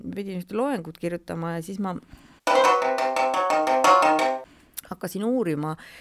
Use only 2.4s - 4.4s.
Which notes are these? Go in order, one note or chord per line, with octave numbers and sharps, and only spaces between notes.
C3 B4
C5
F#3 B4
C3
C3
C3
F#3
D#3
C3
F#3 F4
D#3
C3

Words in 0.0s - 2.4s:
pidin ühte loengut kirjutama ja siis ma